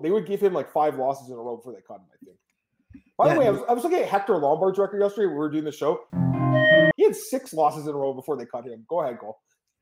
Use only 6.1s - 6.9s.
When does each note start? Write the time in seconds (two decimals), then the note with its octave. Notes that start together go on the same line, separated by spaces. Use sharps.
6.13 F2 C3
6.33 C3 D#4 F4
6.52 D#5
6.71 E3 D#4 D5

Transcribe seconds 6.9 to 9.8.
He had six losses in a row before they cut him. Go ahead, Cole.